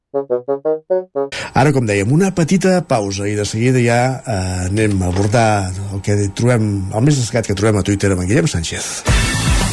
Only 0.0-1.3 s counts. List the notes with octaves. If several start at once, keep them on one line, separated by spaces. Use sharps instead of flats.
C#3
B2
C#3
D#3
F#3
C#3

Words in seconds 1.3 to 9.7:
Ara, com dèiem, una petita pausa i de seguida ja eh, anem a abordar el que trobem, el més destacat que trobem a Twitter amb en Guillem Sánchez.